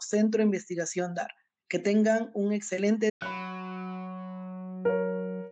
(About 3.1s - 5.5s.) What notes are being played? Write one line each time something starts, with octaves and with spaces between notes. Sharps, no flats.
F#3 B5 F#6
A#4 C#5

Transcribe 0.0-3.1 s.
Centro de Investigación DAR. Que tengan un excelente